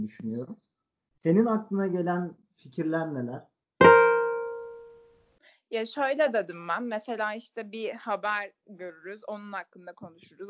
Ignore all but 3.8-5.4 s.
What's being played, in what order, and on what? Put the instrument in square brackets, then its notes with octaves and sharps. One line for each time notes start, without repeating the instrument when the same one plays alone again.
[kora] A#4 C5